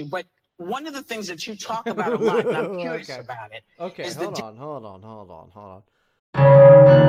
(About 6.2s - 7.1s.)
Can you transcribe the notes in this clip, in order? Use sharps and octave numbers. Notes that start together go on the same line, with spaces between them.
C2 C#3
D#3
D#1 A#3 D4 F#6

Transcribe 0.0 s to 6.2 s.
But one of the things that you talk about a lot, and I'm curious Okay. about it, Okay, hold on, hold on, hold on, hold on.